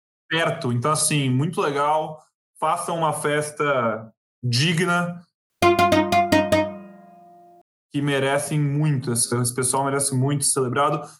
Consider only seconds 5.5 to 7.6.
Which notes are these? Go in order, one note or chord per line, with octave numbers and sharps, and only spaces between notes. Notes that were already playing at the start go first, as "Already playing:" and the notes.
F4
F4
D#4
F4
D#4
D#4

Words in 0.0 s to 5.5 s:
perto. Então, assim, muito legal. Façam uma festa digna,